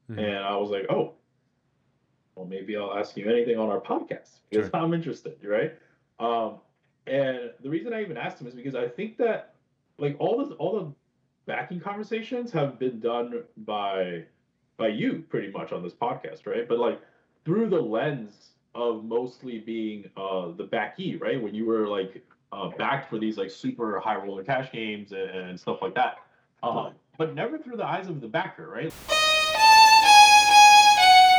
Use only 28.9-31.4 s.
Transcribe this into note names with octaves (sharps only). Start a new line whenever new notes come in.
D#5
A5
G#5
G#5
F#5